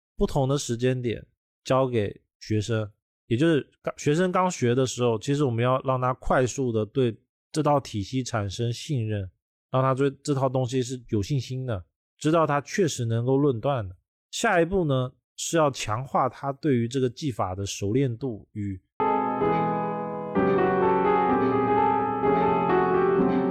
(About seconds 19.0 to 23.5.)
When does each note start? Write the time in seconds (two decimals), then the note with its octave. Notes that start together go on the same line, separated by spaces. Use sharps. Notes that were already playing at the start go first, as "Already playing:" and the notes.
Already playing: B2 G#3 C4 G#4 A4
19.40 E3 G#3 B3 G#4
20.34 C#3 F#3 B3 G4
20.58 F#4
20.82 A4
21.05 G#4
21.28 A#2 G3 C4 G4
21.52 G#4
21.68 G#4
21.76 A4
21.99 A4
22.23 C3 F3 A3 C#4 G#4
22.41 A4
22.46 G#4
22.69 F#4
22.94 G4
23.17 C#3 F#3 A3 C4